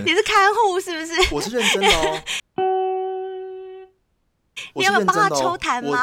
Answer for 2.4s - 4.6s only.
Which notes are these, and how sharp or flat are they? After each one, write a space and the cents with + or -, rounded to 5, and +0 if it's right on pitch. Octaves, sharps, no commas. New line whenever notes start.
F#4 +30